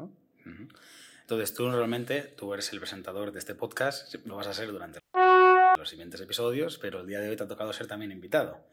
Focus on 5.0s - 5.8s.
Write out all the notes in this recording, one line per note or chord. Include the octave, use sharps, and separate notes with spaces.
F#4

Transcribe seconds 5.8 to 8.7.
los siguientes episodios, pero el día de hoy te ha tocado ser también invitado.